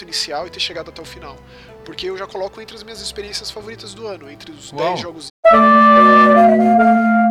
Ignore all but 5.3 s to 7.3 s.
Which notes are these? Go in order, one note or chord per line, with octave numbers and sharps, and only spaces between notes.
E5
A3 D5
A3
B2
A3
B2 F5
E5
A3 F5
A3 F5
A3